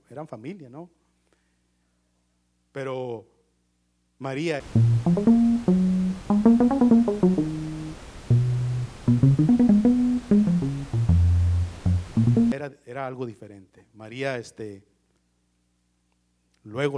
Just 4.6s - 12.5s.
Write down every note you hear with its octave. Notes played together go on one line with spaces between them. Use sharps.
A#2
F3
G#3
A#3
F#3
G#3
A#3
B3
C#4
B3
A#3
G#3
F#3
D#3
B2
B2
C#3
D#3
B3
B3
G#3
B3
G#3
F3
C#3
A#2
F2
F#2
A#2
B2
A#3